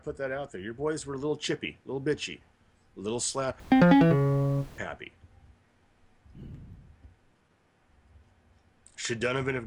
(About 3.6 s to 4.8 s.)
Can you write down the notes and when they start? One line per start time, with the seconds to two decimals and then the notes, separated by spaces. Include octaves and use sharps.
3.72 C4
3.81 F3
3.91 C#4
4.01 E3
4.11 C#3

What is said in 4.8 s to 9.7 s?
happy. Should Donovan have